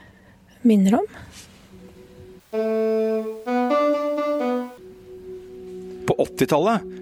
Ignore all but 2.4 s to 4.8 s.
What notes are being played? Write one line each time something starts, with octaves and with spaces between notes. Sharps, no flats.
A3
B3
D4
D4
D4
B3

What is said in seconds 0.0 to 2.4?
minner om.